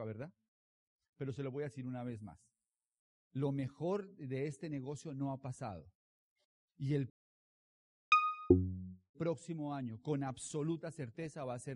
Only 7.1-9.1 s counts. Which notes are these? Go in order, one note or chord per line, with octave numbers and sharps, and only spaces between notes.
D#6
F#2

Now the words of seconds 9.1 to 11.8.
próximo año, con absoluta certeza, va a ser